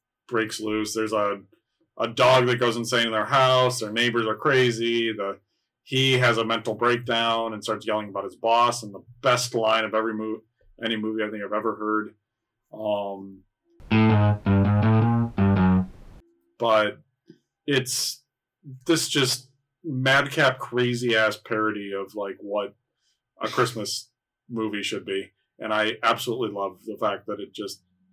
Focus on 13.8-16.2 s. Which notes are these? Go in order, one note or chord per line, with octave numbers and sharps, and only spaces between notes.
A2
G#2
G2
G#2
A2
A#2
G2
F#2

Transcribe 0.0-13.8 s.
breaks loose. There's a a dog that goes insane in their house. Their neighbors are crazy. The he has a mental breakdown and starts yelling about his boss. And the best line of every movie, any movie I think I've ever heard. Um,